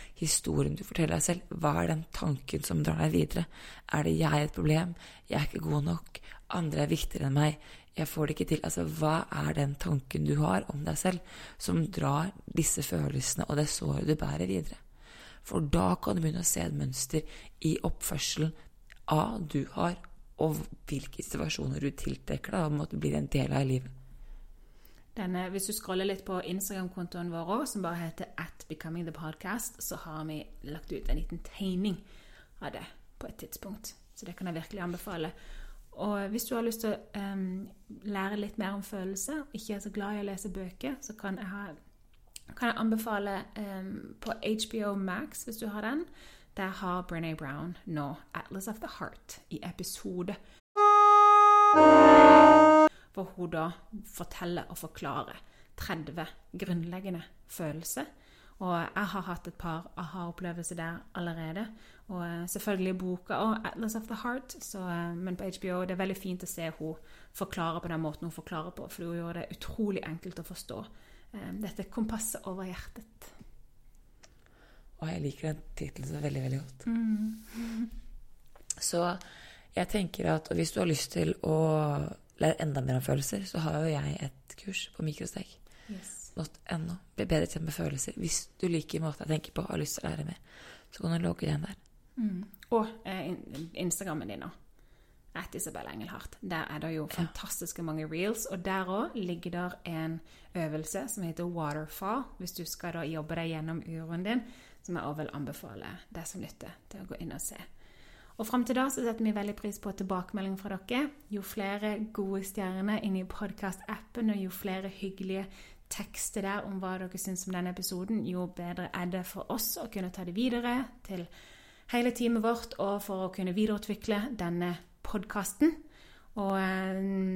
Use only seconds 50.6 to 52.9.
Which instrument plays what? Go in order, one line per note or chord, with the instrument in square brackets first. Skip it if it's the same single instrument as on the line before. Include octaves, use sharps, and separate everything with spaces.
[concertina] G#4
[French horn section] F#2 D4 [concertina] D#4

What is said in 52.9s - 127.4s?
hvor hun da forteller og forklarer 30 grunnleggende følelser. Og jeg har hatt et par aha-opplevelser der allerede. Og eh, selvfølgelig boka og 'Atlas of the Heart', så, eh, men på HBO det er veldig fint å se hun forklare på den måten hun forklarer på, for hun gjør det utrolig enkelt å forstå. Eh, dette kompasset over hjertet. Og jeg liker den tittelen så veldig, veldig godt. Mm. så jeg tenker at hvis du har lyst til å lære enda mer om følelser, så har jo jeg et kurs på Mikrosteg. Yes. .no. Bli bedre kjent med følelser. Hvis du liker måten jeg tenker på og har lyst til å lære mer, så kan du logge igjen der. Mm. Og eh, Instagrammen din òg. At Isabel Engelhardt. Der er det jo fantastiske mange reels. Og der òg ligger der en øvelse som heter waterfall, hvis du skal da jobbe deg gjennom uroen din, som jeg òg vil anbefale deg som lytter til å gå inn og se. Og fram til da så setter vi veldig pris på tilbakemelding fra dere. Jo flere gode stjerner inni podkast-appen, og jo flere hyggelige tekster der om hva dere syns om denne episoden, jo bedre er det for oss å kunne ta det videre til hele teamet vårt, og for å kunne videreutvikle denne podkasten. Og eh,